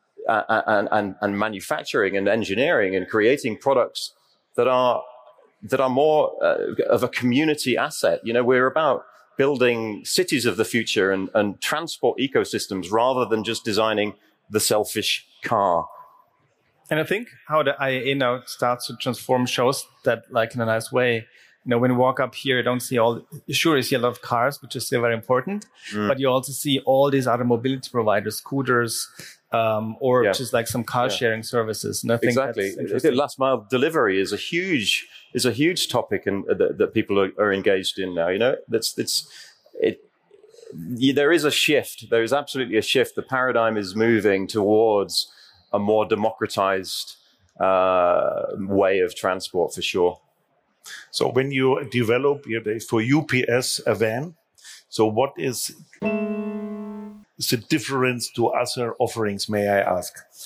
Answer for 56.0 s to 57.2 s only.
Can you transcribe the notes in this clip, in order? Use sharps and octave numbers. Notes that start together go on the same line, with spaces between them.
G#3 A3 E5 E7